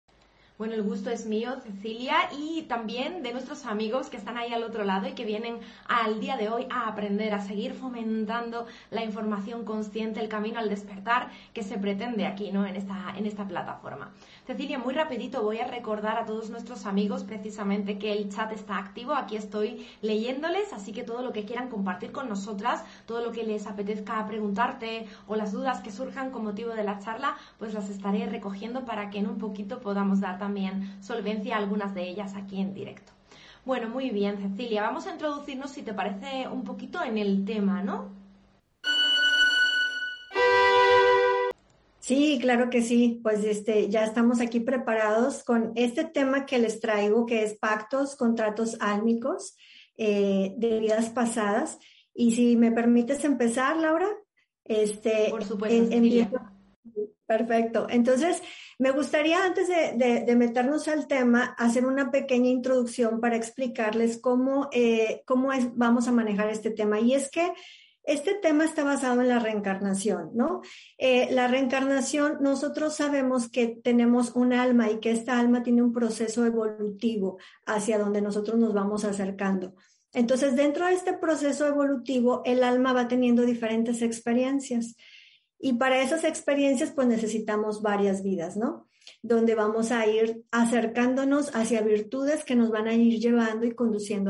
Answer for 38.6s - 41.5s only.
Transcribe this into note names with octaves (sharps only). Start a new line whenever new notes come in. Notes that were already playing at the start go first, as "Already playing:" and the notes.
F#6
G4 B4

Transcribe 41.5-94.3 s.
Sí, claro que sí. Pues este, ya estamos aquí preparados con este tema que les traigo, que es pactos, contratos álmicos eh, de vidas pasadas. Y si me permites empezar, Laura, este, por supuesto, en, Perfecto. Entonces, me gustaría antes de, meternos al tema, hacer una pequeña introducción para explicarles cómo, eh, cómo es, vamos a manejar este tema. Y es que este tema está basado en la reencarnación, ¿no? Eh, la reencarnación, nosotros sabemos que tenemos un alma y que esta alma tiene un proceso evolutivo hacia donde nosotros nos vamos acercando. Entonces, dentro de este proceso evolutivo, el alma va teniendo diferentes experiencias. Y para esas experiencias, pues necesitamos varias vidas, ¿no? Donde vamos a ir acercándonos hacia virtudes que nos van a ir llevando y conduciendo